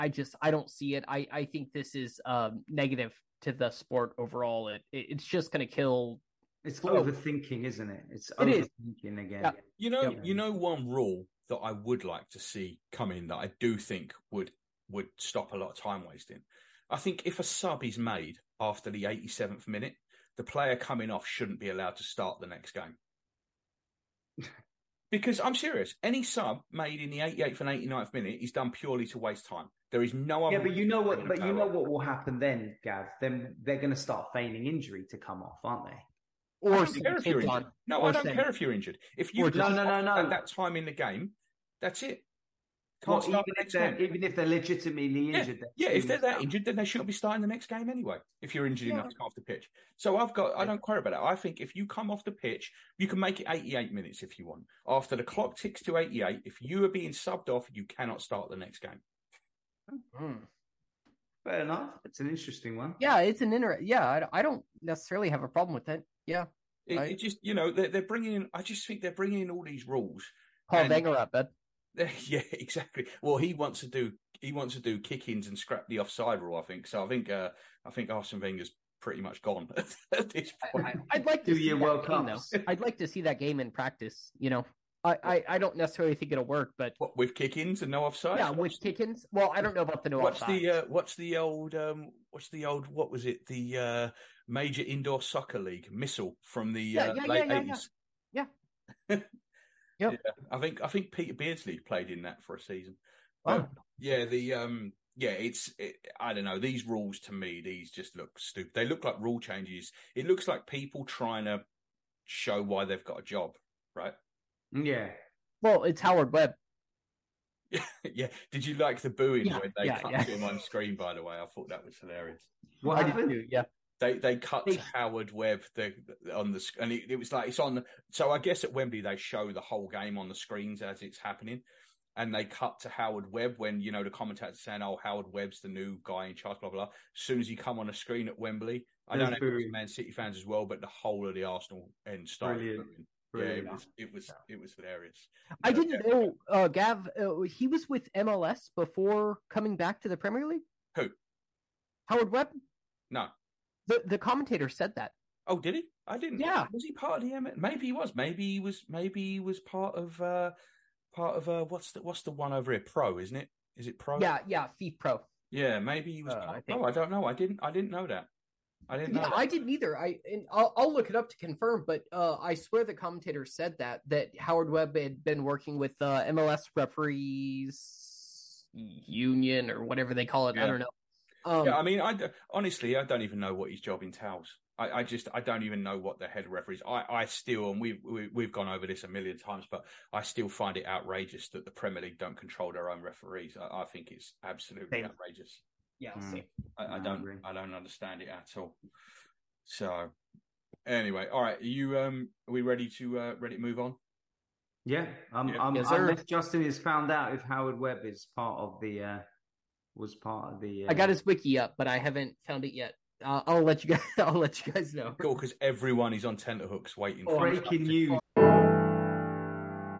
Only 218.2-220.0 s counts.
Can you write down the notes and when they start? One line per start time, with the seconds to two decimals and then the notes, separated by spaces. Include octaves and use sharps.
218.37 G2 E3 A3
218.44 G#3
218.53 A3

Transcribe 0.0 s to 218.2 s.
I just I don't see it. I, I think this is um, negative to the sport overall. It, it it's just going to kill. It's oh. overthinking, isn't it? It's it overthinking is. again. Yeah. You know, yeah. you know, one rule that I would like to see come in that I do think would would stop a lot of time wasting. I think if a sub is made after the 87th minute, the player coming off shouldn't be allowed to start the next game. Because I'm serious, any sub made in the 88th and 89th minute is done purely to waste time. There is no other. Yeah, but you know what? But you know what will happen then, Gav? Then they're going to start feigning injury to come off, aren't they? Or I don't care if you're injured. No, I don't care if you're injured. If you no, no, no, no. at that time in the game, that's it. Can't Well, even the if next they're game. even if they're legitimately injured, they're Yeah, if they're that injured, then they shouldn't be starting the next game anyway. If you're injured Yeah. enough to come off the pitch, so I've got I don't care about that. I think if you come off the pitch, you can make it 88 minutes if you want. After the clock ticks to 88, if you are being subbed off, you cannot start the next game. Hmm. Fair enough. It's an interesting one. Yeah, it's an inter. Yeah, I, I don't necessarily have a problem with it. Yeah, It, I- it just you know they're, they're bringing in. I just think they're bringing in all these rules. Paul And- Wenger up, bud. Yeah, exactly. Well, he wants to do he wants to do kick-ins and scrap the offside rule. I think so. I think uh, I think Arsene Wenger's pretty much gone at this point. I, I'd like to Do see your that World game, though. I'd like to see that game in practice. You know, I, I, I don't necessarily think it'll work, but What with kick-ins and no offside? yeah, with kick-ins. Well, I don't know about the no what's offside. the uh, what's the old um what's the old what was it the uh major indoor soccer league missile from the Yeah, uh, yeah, late yeah, yeah, 80s yeah. Yep. Yep. i think i think peter beardsley played in that for a season Oh. But, yeah the um yeah it's it, i don't know these rules to me these just look stupid they look like rule changes it looks like people trying to show why they've got a job right Yeah. Well, it's Howard Webb. yeah did you like the booing Yeah, when they yeah, cut yeah. him on screen by the way i thought that was hilarious What I did happened? too, yeah. They they cut They- to Howard Webb the, on the and it, it was like it's on. So I guess at Wembley they show the whole game on the screens as it's happening, and they cut to Howard Webb when you know the commentators saying, "Oh, Howard Webb's the new guy in charge." Blah blah. blah. As soon as he come on the screen at Wembley, I don't know There's if. Man City fans as well, but the whole of the Arsenal end started. Brilliant. Brilliant. Yeah, it was it was it was hilarious. I Yeah. didn't know, uh, Gav, uh, he was with MLS before coming back to the Premier League? Who? Howard Webb? No. The the commentator said that. Oh, did he? I didn't. Yeah. Was he part of the M? Maybe he was. Maybe he was. Maybe he was part of. uh Part of uh what's the what's the one over here? Pro, isn't it? Is it Pro? Yeah, yeah, FIFA Pro. Yeah, maybe he was. Uh, part- I think- Oh, I don't know. I didn't. I didn't know that. I didn't. Yeah, that. I didn't either. I and I'll, I'll look it up to confirm, but uh, I swear the commentator said that that Howard Webb had been working with uh, MLS referees union or whatever they call it. I don't know. Um, yeah, I mean, I d- honestly, I don't even know what his job entails. I, I just, I don't even know what the head referee is. I, I still, and we've we, we've gone over this a million times, but I still find it outrageous that the Premier League don't control their own referees. I, I think it's absolutely Same. outrageous. yeah, Mm. I, I don't, agree. I don't understand it at all. So, anyway, all right, are you um, are we ready to uh, ready to move on? Yeah. Um, Yeah. um, Yes, sir. unless Justin has found out if Howard Webb is part of the uh was part of the. Uh, I got his wiki up, but I haven't found it yet. Uh, I'll let you guys. I'll let you guys know. Cool, because everyone is on tenterhooks waiting Oh, for breaking news.